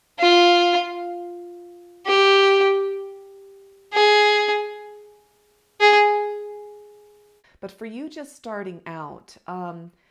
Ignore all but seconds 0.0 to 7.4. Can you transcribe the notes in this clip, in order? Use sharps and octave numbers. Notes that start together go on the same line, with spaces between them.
F4
G4
G#4
G#4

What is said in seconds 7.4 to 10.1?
But for you just starting out, um,